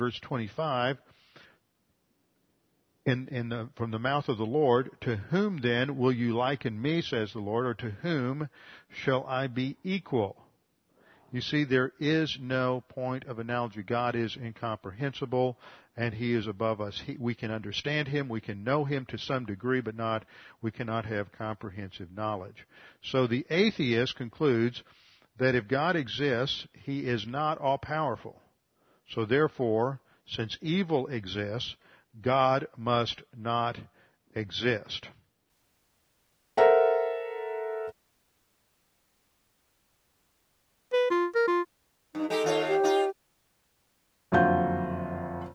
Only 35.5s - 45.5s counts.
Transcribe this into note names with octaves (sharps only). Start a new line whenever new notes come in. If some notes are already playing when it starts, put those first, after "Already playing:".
A4 A#4 C5 E5 F#5 A#5
B4
F4
A#4
F4
G2 D#4
G#3 D#4 G4 A4
D#2 F4 C#5
G4
D#4 F4
F#1 F2 D3 F4 F#4 G6